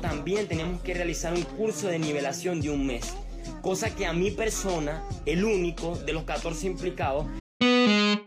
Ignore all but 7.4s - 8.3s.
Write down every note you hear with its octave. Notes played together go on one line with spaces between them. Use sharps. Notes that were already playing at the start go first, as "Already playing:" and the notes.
B3
G#3